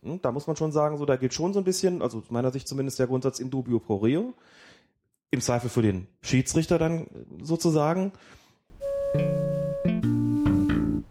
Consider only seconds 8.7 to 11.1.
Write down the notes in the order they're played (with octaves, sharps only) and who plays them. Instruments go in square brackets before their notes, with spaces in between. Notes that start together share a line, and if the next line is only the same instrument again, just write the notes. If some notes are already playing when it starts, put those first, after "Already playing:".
[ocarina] C#5
[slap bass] D3 F3
F3 A3
[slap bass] A#2 [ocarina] D4
[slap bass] F1 G2 F#3
A1 F2